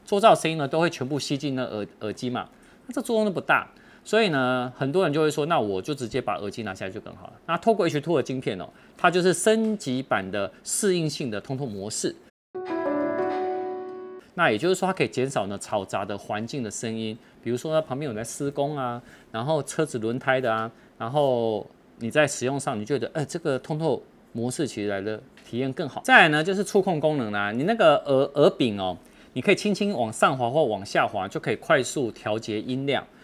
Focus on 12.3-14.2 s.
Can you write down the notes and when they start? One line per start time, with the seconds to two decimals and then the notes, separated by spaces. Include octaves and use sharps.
12.55 F#4
12.70 E4
12.86 D4
13.02 E4
13.18 F#4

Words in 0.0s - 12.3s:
周遭声音呢都会全部吸进那耳耳机嘛，那这作用都不大。所以呢，很多人就会说，那我就直接把耳机拿下来就更好了。那透过 H2 的晶片哦，它就是升级版的适应性的通透模式。